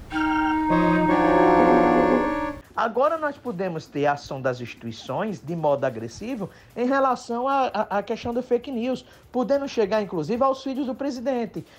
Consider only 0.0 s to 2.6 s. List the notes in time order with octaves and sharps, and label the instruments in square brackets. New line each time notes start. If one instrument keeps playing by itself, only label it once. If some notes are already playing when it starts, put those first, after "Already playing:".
[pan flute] D#4 [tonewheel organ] G5 F6
[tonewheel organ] F3 D#5 [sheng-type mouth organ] C5 C#5
[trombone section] F3 F#3 [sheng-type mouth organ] D4 C#5 [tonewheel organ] G#5
[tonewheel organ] B3 G#4 C5